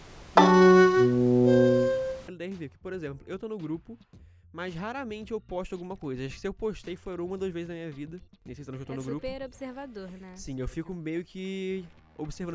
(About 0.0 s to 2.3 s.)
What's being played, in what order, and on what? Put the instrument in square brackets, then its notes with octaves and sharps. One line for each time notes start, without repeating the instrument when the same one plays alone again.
[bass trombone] F#3 [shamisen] D4 G4 A5 [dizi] F#4
[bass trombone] B2
[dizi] C5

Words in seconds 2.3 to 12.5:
LDRV. Que, por exemplo, eu tô no grupo, mas raramente eu posto alguma coisa. Acho que se eu postei foi uma ou duas vezes na minha vida, nesses anos que eu tô é no grupo. É super observador, né? Sim, eu fico meio que observando